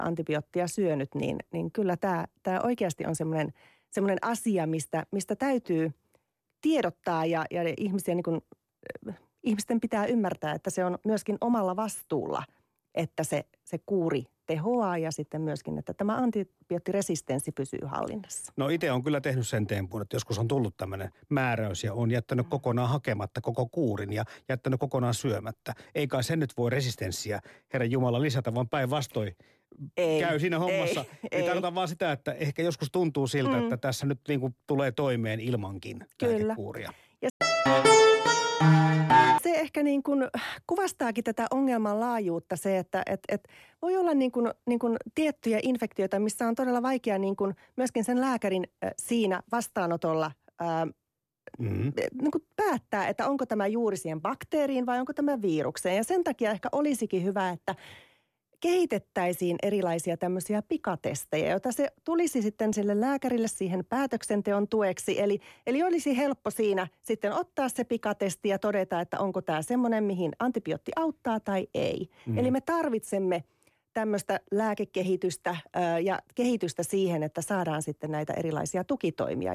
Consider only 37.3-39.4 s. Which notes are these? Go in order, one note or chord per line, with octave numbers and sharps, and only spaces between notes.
E5
C3
A4
A#4
D#3
B2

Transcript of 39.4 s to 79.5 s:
se ehkä niin kuin kuvastaakin tätä ongelman laajuutta se, että et, et voi olla niin kuin, niin kuin tiettyjä infektioita, missä on todella vaikea niin kuin myöskin sen lääkärin siinä vastaanotolla ää, Mm-hmm. Niin kuin päättää, että onko tämä juuri siihen bakteeriin vai onko tämä virukseen. Ja sen takia ehkä olisikin hyvä, että kehitettäisiin erilaisia tämmöisiä pikatestejä, joita se tulisi sitten sille lääkärille siihen päätöksenteon tueksi. Eli, eli olisi helppo siinä sitten ottaa se pikatesti ja todeta, että onko tämä semmoinen, mihin antibiootti auttaa tai ei. Mm. Eli me tarvitsemme tämmöistä lääkekehitystä ja kehitystä siihen, että saadaan sitten näitä erilaisia tukitoimia,